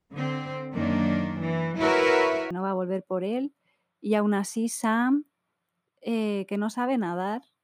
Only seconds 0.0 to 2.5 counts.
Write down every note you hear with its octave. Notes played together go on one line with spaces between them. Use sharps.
D3 C4
F#2 D#3 A#3 D4
E3
E4 F#4 A#4 B4 C#5 E5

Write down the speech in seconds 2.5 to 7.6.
no va a volver por él. Y aún así Sam, eh, que no sabe nadar,